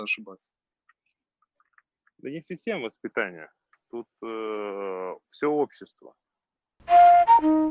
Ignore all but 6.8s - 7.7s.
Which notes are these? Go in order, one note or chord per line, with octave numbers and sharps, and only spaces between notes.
F5
A#5
D#4